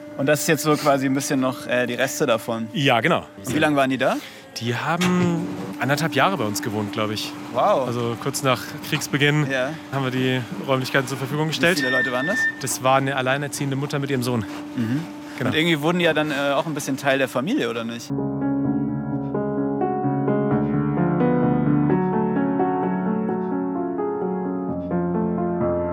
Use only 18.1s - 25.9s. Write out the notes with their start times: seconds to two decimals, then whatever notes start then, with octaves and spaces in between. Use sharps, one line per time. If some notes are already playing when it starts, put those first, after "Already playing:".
Already playing: D2 C#3
18.18 G#3
18.41 C#4
18.65 D2
18.88 C#3
19.11 C#3
19.34 G#3
19.57 C#4
19.81 F#4
20.03 C#3
20.28 G#3
20.51 D2
20.73 D3
20.97 F3
21.20 B3
21.43 D2
21.66 D3
21.90 F#3
22.13 A3
22.36 C#4
22.59 F#4
22.83 F#3
23.06 A3
23.29 F#3
23.51 C#4
23.75 F4
23.98 G#4
24.21 F#3
24.45 C#4
24.68 F2
24.91 F3
25.14 A3
25.38 F4
25.61 F2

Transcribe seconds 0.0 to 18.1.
Und das ist jetzt so quasi ein bisschen noch äh, die Reste davon. Ja, genau. Und wie lange waren die da? Die haben anderthalb Jahre bei uns gewohnt, glaube ich. Wow. Also kurz nach Kriegsbeginn Ja. haben wir die Räumlichkeiten zur Verfügung Wie gestellt. viele Leute waren das? Das war eine alleinerziehende Mutter mit ihrem Sohn. Genau. Und irgendwie wurden die ja dann äh, auch ein bisschen Teil der Familie, oder nicht?